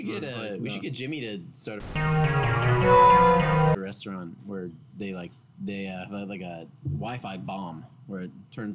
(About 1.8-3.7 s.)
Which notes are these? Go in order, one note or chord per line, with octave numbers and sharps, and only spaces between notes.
D#3
C#3
A#2
B2
F#3 B4
F3
D#3